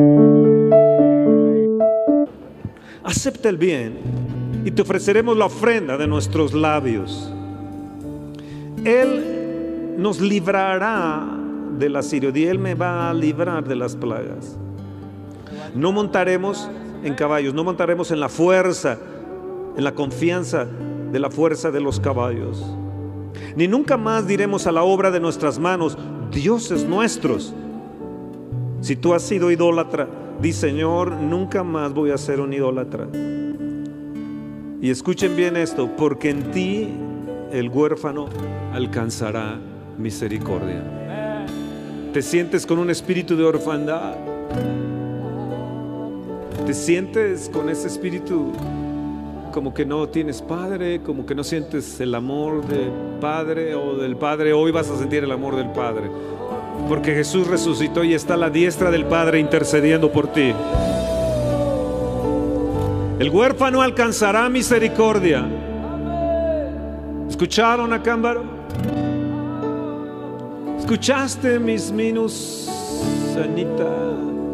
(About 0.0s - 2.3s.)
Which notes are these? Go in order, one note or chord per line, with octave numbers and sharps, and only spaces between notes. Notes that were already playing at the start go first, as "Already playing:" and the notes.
Already playing: D3 D4
A3
A4
E5
D4
A3
A4
E5
D4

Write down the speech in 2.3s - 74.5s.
Acepta el bien y te ofreceremos la ofrenda de nuestros labios. Él nos librará de la sirio y Él me va a librar de las plagas. No montaremos en caballos, no montaremos en la fuerza, en la confianza de la fuerza de los caballos. Ni nunca más diremos a la obra de nuestras manos, dioses nuestros. Si tú has sido idólatra, di Señor, nunca más voy a ser un idólatra. Y escuchen bien esto, porque en ti el huérfano alcanzará misericordia. ¿Te sientes con un espíritu de orfandad? ¿Te sientes con ese espíritu como que no tienes padre, como que no sientes el amor del padre o del padre? Hoy vas a sentir el amor del padre. Porque Jesús resucitó y está a la diestra del Padre intercediendo por ti. El huérfano alcanzará misericordia. ¿Escucharon a Cámbaro? ¿Escuchaste mis minus, Anita,